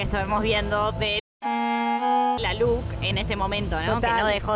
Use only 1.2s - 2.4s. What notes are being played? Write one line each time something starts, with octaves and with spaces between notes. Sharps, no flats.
A#3 G#5
B3 G#5